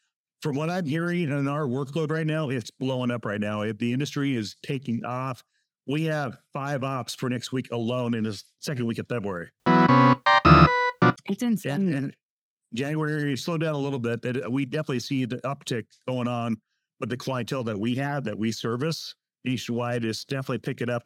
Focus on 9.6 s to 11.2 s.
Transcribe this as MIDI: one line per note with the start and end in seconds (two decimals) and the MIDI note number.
9.66 9.86 52
9.66 9.86 54
9.66 9.86 59
9.89 10.13 48
9.89 10.13 59
9.89 10.13 61
10.26 10.38 74
10.26 10.38 79
10.26 10.38 82
10.26 10.38 84
10.45 10.66 39
10.45 10.66 50
10.45 10.66 52
10.45 10.66 53
10.45 10.66 87
10.45 10.66 88
10.67 10.89 71
11.02 11.10 47
11.02 11.10 53
11.02 11.10 54
11.02 11.10 62